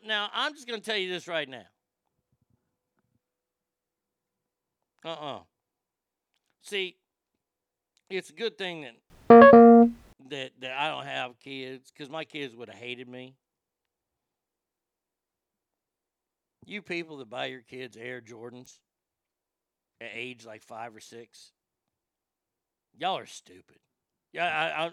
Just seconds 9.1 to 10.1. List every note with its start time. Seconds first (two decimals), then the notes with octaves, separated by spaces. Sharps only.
9.30 A#3
9.42 C#5
9.53 A#3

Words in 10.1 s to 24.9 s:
that, that I don't have kids because my kids would have hated me. You people that buy your kids Air Jordans at age like five or six, y'all are stupid. Yeah,